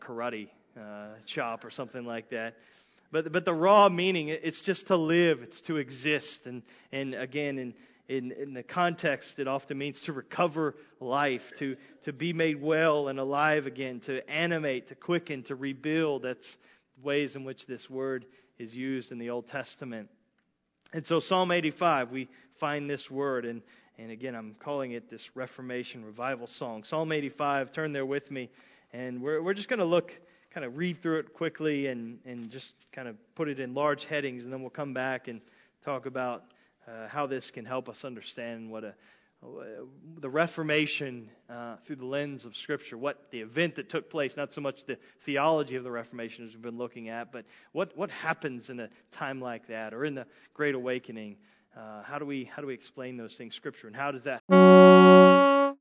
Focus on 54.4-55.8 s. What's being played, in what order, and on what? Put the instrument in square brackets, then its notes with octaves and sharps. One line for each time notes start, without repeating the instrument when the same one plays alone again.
[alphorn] F#3 [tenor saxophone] C#4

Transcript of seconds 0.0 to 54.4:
karate uh, chop or something like that. But but the raw meaning, it's just to live. It's to exist. And and again, in in, in the context, it often means to recover life, to to be made well and alive again, to animate, to quicken, to rebuild. That's ways in which this word is used in the Old Testament. And so Psalm 85, we find this word, and, and again, I'm calling it this Reformation revival song. Psalm 85, turn there with me, and we're, we're just going to look, kind of read through it quickly and, and just kind of put it in large headings, and then we'll come back and talk about uh, how this can help us understand what a, the Reformation uh, through the lens of Scripture, what the event that took place, not so much the theology of the Reformation as we've been looking at, but what, what happens in a time like that or in the Great Awakening. Uh, how, do we, how do we explain those things, Scripture, and how does that